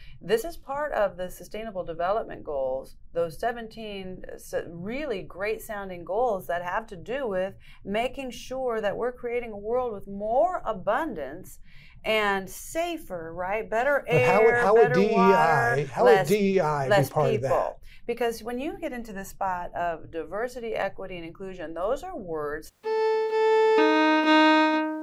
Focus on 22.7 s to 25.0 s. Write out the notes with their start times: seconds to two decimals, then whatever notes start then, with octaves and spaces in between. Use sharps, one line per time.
22.84 A4
23.32 A4
23.78 D#4
24.25 D#4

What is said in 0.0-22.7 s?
this is part of the Sustainable Development Goals, those 17 really great sounding goals that have to do with making sure that we're creating a world with more abundance and safer, right? Better air, how, how better DEI, water, how less, would DEI less be part people. of that? Because when you get into the spot of diversity, equity, and inclusion, those are words